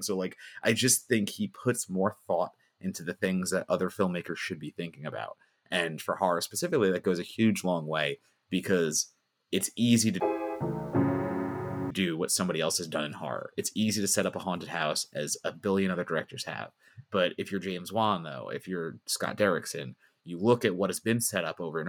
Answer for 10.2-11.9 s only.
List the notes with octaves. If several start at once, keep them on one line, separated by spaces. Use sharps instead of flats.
E4 G4 G#4 C5 G#5
C#2 E3 A3
F#2 A2 C#3 F3 C#4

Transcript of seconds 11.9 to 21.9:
do what somebody else has done in horror. It's easy to set up a haunted house as a billion other directors have. But if you're james wan though if you're scott derrickson you look at what has been set up over and